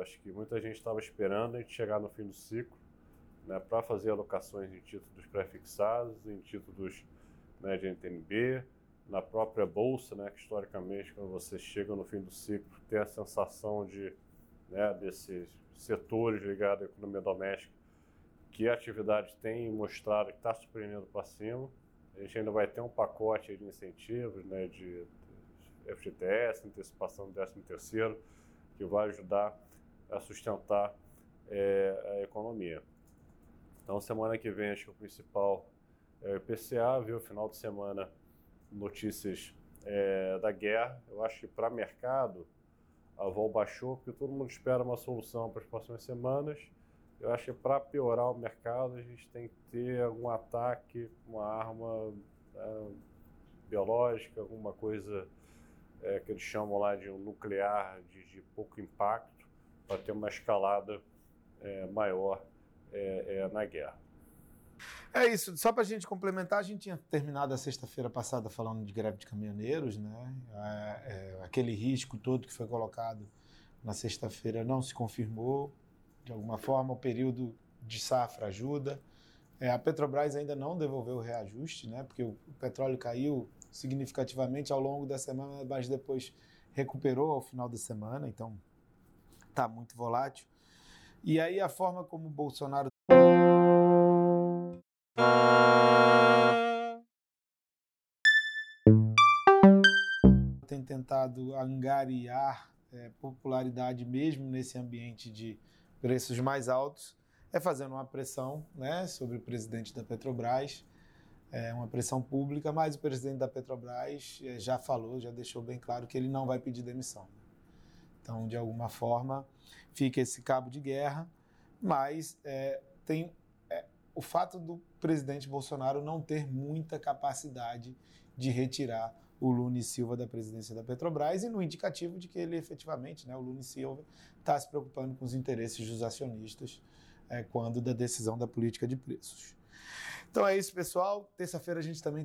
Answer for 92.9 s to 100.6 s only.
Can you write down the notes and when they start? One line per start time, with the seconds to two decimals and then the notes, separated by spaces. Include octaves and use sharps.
93.10 F3 C4
95.18 B2 A#3 F6
98.25 A6
98.87 A2
99.18 D6
99.47 G4
99.63 G3
99.84 G6
100.24 C2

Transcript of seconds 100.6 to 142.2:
tem tentado angariar é, popularidade mesmo nesse ambiente de preços mais altos é fazendo uma pressão né, sobre o presidente da Petrobras, é uma pressão pública, mas o presidente da Petrobras é, já falou, já deixou bem claro que ele não vai pedir demissão. Então, de alguma forma, fica esse cabo de guerra, mas é, tem é, o fato do presidente Bolsonaro não ter muita capacidade de retirar o Lune Silva da presidência da Petrobras e no indicativo de que ele efetivamente, né, o Lune Silva, está se preocupando com os interesses dos acionistas é, quando da decisão da política de preços. Então é isso, pessoal. Terça-feira a gente também